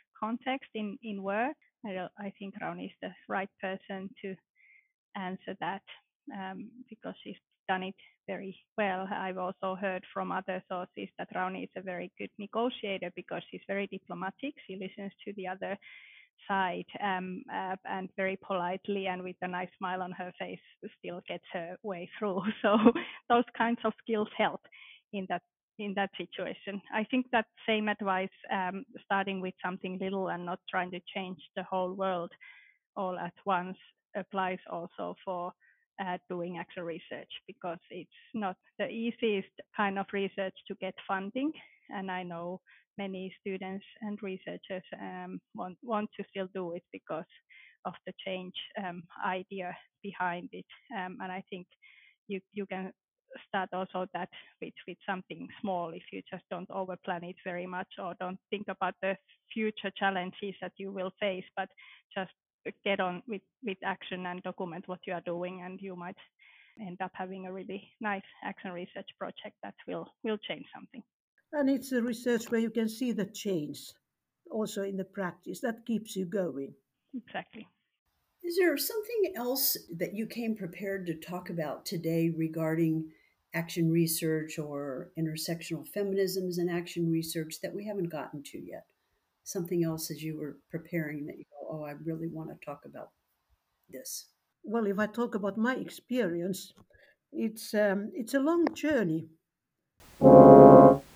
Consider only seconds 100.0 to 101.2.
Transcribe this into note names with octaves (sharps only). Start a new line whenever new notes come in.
D2 C#3 F3 G#3 C4